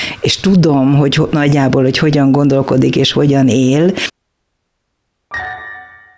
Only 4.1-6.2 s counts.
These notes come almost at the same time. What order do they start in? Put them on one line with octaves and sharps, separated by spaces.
D6 A#6 A6 F#5